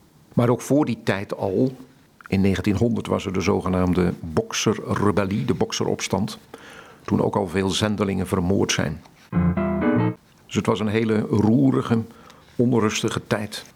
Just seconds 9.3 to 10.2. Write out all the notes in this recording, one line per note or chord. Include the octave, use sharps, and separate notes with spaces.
F2 A#2 D3 E3 F3
E2 G3 F4 E5
A#3 B3 D#4 G#4 A4 D5
A#2 F3 D#4 A4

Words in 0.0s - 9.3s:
Maar ook voor die tijd al, in 1900 was er de zogenaamde bokserrebellie, de bokseropstand. Toen ook al veel zendelingen vermoord zijn.